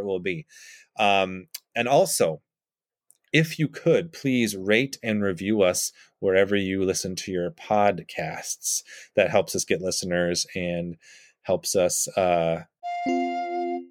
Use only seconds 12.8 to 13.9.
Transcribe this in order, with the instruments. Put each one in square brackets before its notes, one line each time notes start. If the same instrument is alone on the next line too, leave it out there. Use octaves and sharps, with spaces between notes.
[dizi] F5
[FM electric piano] C4 F4